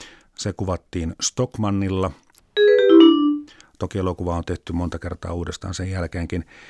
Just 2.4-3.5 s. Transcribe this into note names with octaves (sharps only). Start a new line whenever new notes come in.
G#4
B4
G4
E4
D4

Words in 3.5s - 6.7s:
Toki elokuva on tehty monta kertaa uudestaan sen jälkeenkin.